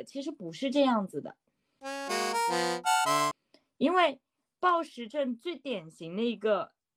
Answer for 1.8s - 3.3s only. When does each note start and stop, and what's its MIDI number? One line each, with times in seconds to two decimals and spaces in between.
1.83 2.06 61
2.09 2.32 56
2.09 2.32 58
2.09 2.32 66
2.33 2.48 70
2.50 2.75 53
2.50 2.75 59
2.86 3.05 78
2.86 3.05 81
2.86 3.05 89
3.06 3.29 50
3.06 3.29 76
3.06 3.29 84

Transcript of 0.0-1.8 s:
其实不是这样子的，